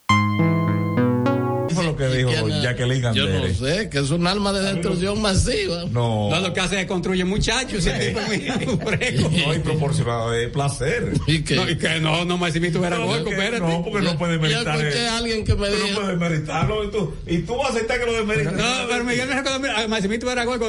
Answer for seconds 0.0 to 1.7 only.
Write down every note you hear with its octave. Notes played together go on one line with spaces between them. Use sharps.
G#2 C6
E3
G#2
B2
C#4